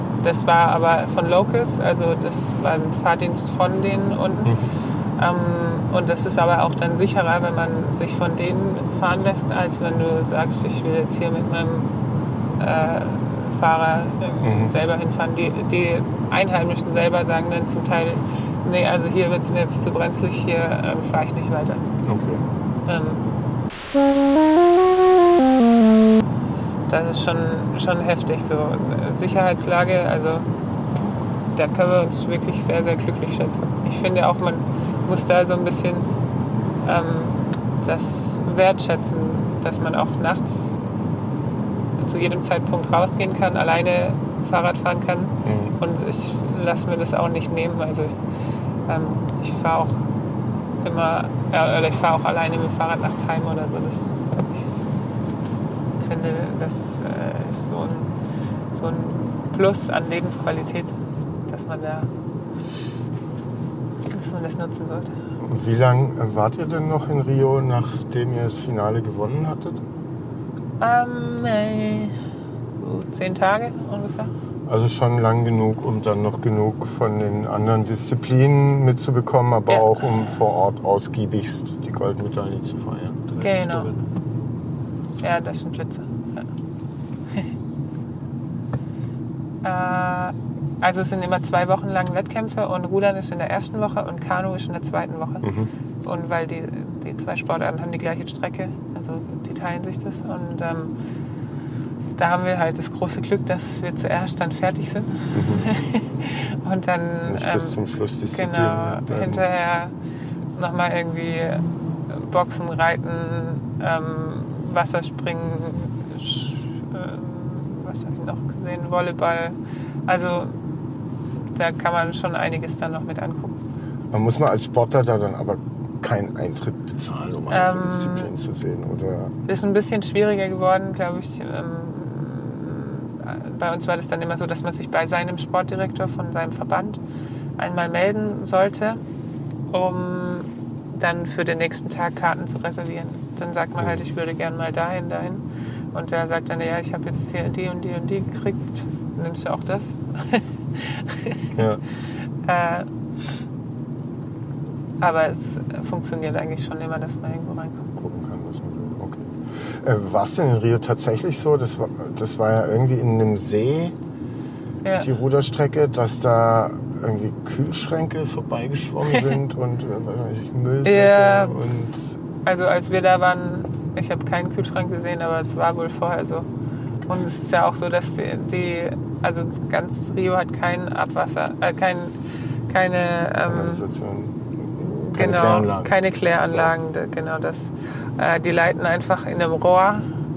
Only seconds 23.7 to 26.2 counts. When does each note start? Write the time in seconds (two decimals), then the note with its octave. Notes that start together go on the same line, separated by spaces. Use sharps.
23.94 C#4
24.15 C#4
24.36 D#4
24.57 F4
24.77 F#4
24.97 F#4
25.18 F4
25.39 C4
25.60 A#3
25.81 A3